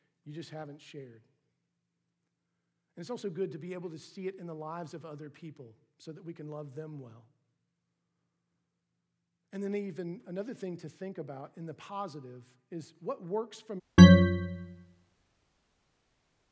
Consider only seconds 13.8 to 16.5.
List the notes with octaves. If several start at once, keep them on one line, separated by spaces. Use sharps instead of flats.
F#2 F3 C#5 G6 B6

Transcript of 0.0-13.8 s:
you just haven't shared. And it's also good to be able to see it in the lives of other people so that we can love them well. And then, even another thing to think about in the positive is what works from